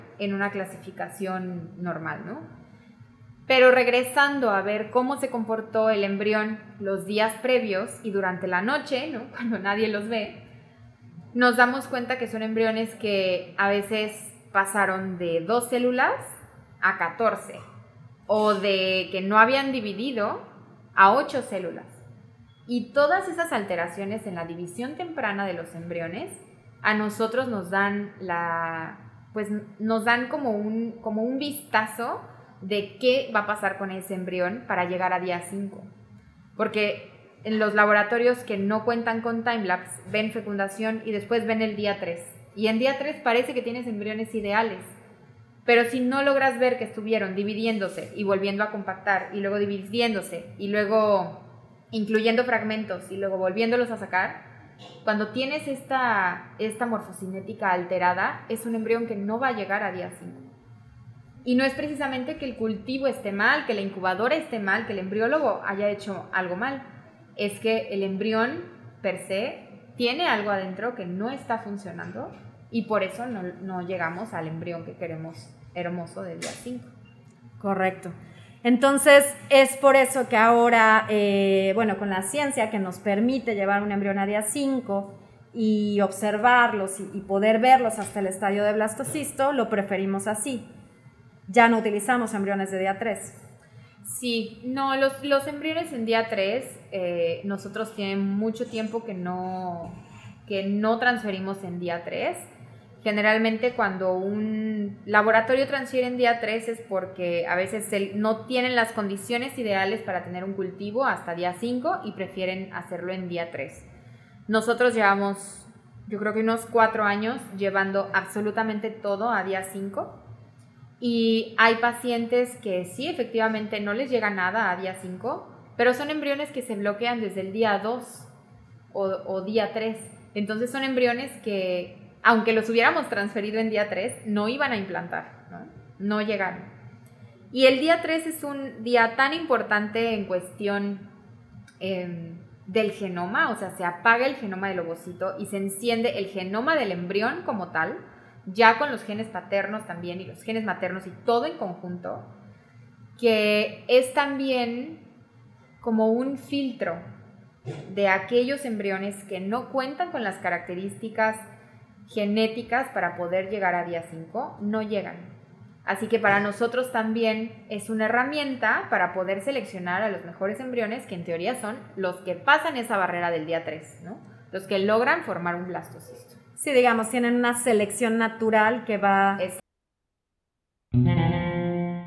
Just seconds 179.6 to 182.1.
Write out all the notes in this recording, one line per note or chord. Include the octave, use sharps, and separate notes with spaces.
B2
F3
E3
F3